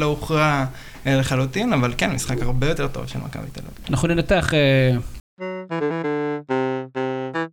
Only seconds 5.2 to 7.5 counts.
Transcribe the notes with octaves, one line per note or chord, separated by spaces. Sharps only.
F#3
E3
D3
E3
D3
C3
C3
E3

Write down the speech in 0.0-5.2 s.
לא הוכרע אה, לחלוטין, אבל כן, משחק הרבה יותר טוב של מכבי תל אביב. אנחנו ננתח אה,